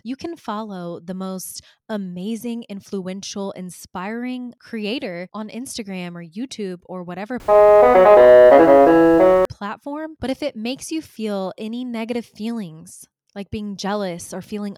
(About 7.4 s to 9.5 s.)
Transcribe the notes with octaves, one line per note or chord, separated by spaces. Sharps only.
G#3
B3
F#3
G#3
B2
C#3
E3
C#3
E3
F#3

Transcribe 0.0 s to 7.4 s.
You can follow the most amazing, influential, inspiring creator on Instagram or YouTube or whatever